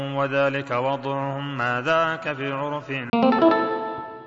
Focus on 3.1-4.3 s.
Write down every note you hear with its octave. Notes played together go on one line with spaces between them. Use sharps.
A#3
C4
A4
E4
A4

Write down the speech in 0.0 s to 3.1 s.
وذلك وضعهم ما ذاك في عرف